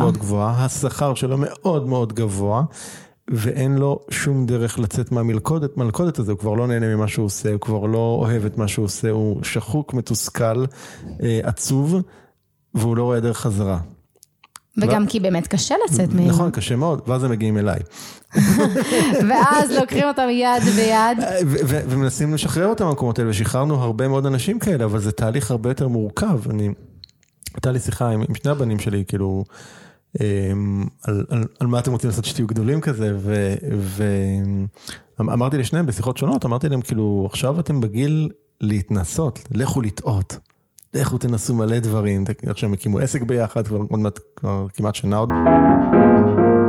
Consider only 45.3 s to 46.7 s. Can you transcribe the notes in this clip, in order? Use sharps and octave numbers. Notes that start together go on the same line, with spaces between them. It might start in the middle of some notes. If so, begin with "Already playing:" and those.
Already playing: E2
C#3 E3
B1
A#2 F3 G#3 B3
G#2
F3 A#3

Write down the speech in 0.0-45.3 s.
מאוד גבוהה, השכר שלו מאוד מאוד גבוה. ואין לו שום דרך לצאת מהמלכודת, מלכודת הזה, הוא כבר לא נהנה ממה שהוא עושה, הוא כבר לא אוהב את מה שהוא עושה, הוא שחוק, מתוסכל, אה, עצוב, והוא לא רואה דרך חזרה. וגם ו... כי באמת קשה לצאת מהם. נכון, קשה מאוד, ואז הם מגיעים אליי. ואז לוקחים אותם יד ביד. אה, ומנסים לשחרר אותם במקומות האלה, ושחררנו הרבה מאוד אנשים כאלה, אבל זה תהליך הרבה יותר מורכב. אני, הייתה לי שיחה עם, עם שני הבנים שלי, כאילו... אמ, על, על, על מה אתם רוצים לעשות שתהיו גדולים כזה, ואמרתי לשניהם בשיחות שונות, אמרתי להם כאילו, עכשיו אתם בגיל להתנסות, לכו לטעות. לכו תנסו מלא דברים, עכשיו הקימו עסק ביחד, כבר עוד מעט, כבר כמעט שנה עוד